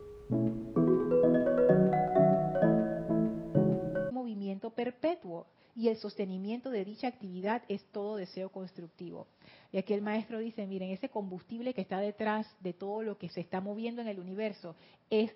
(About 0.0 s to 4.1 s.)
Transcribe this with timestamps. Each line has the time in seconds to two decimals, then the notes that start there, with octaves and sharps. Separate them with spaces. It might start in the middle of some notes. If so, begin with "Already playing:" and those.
Already playing: G#4
0.30 B2 A3 C#4 E4
0.76 E3 B3 E4 G#4
0.87 F#4
1.00 G#4
1.11 B4
1.23 E3 B3 E4 D#5
1.34 D#5
1.46 C#5
1.58 B4
1.69 D#3 F#3 C#4 F#4 D#5
1.93 F#5
2.08 F#5
2.15 D#3 F#3 C#4 F#4 E5
2.55 C#5
2.62 E3 A3 E4 D#5
3.08 E3 A3 E4
3.55 C#3 E3 G#3 D#4 F#4 C#5
3.95 C#5